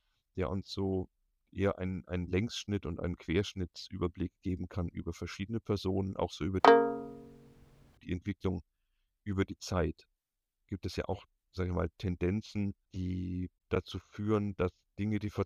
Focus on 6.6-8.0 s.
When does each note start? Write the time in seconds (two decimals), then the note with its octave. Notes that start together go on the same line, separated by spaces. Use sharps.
6.65 C#3 A#3